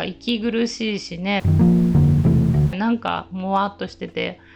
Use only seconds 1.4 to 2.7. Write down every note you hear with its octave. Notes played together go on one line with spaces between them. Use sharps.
F#2 D#3
F3 A#3
G1 F2 D3 A#3
E1 C3 E3 A3
D2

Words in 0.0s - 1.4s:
息苦しいしね。